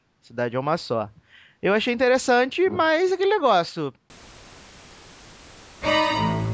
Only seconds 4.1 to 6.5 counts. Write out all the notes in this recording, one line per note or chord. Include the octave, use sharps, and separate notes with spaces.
D#4 D5 A#5 B5
A1 A2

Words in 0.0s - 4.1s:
cidade é uma só. Eu achei interessante, mas aquele negócio